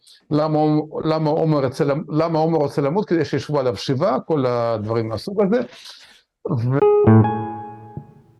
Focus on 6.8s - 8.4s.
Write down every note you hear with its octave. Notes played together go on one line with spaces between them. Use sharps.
G#4
A2
G#5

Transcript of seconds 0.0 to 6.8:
למה עומר רוצה למות כדי שישבו עליו שבעה, כל הדברים מהסוג הזה.